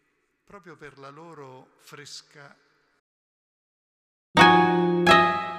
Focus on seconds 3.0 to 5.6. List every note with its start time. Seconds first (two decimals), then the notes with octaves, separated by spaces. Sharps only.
4.37 F3 D#4 F#4 G#5
5.07 D#5 E5 G#5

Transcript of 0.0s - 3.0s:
proprio per la loro fresca